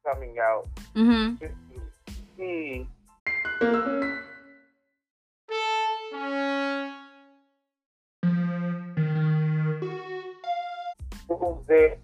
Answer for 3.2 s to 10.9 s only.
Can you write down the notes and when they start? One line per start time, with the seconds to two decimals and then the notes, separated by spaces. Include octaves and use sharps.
3.27 C7
3.45 F#6
3.61 A#3
3.74 E6
3.86 C#4
4.02 B6
5.49 A4
6.12 C#4
8.23 F3
8.97 D#3
9.15 D#3
9.82 F#4
10.44 F5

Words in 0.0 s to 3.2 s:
coming out Mhm. see